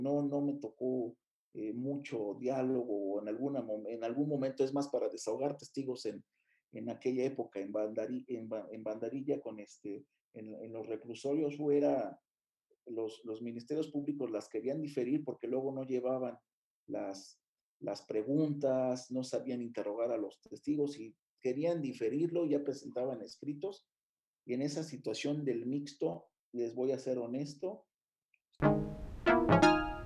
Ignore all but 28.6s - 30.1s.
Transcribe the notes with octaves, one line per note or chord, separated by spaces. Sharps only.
D3 D#3 G#3
A#3 B3 E4 F4
G#2 C#3 E3 F3 C#4
A1 D#4 F4 G#5 D#6 F6